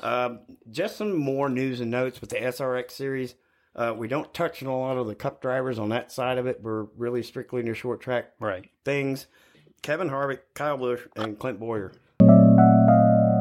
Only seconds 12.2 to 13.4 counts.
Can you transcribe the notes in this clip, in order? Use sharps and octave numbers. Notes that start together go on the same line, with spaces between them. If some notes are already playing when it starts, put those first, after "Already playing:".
Already playing: A#2 F#3 A3 C4 C#5 D#5
D5 E5
E5 F#5
D#5 F5